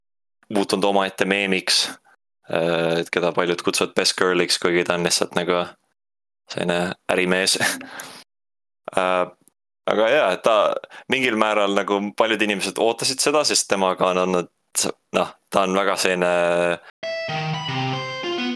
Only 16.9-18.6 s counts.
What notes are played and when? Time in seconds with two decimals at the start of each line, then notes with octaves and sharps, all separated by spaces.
17.04 E5
17.29 D#3
17.54 B5
17.68 C3
17.93 C5
18.24 F4
18.38 B3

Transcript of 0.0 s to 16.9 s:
muutunud omaette meemiks et keda paljud kutsuvad best girl'iks, kuigi ta on lihtsalt nagu selline ärimees äh, aga jaa, ta mingil määral nagu paljud inimesed ootasid seda, sest temaga on olnud noh, ta on väga selline